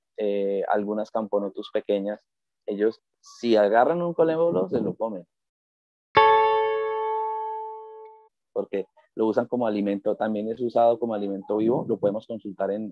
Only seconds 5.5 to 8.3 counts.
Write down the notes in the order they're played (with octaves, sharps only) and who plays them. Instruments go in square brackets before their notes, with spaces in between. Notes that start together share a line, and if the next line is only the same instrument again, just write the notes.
[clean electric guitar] A4 C#5